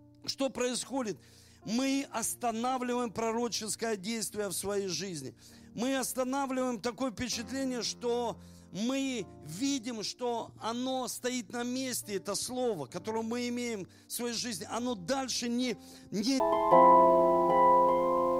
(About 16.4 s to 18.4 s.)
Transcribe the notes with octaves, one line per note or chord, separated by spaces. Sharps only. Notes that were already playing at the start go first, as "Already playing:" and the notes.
Already playing: G#3 E4 A5
C6
F3 G#3 C4 E4 B5
G#3 C4 F4 B5
C6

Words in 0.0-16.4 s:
что происходит. Мы останавливаем пророческое действие в своей жизни. Мы останавливаем такое впечатление, что мы видим, что оно стоит на месте, это слово, которое мы имеем в своей жизни, оно дальше не, не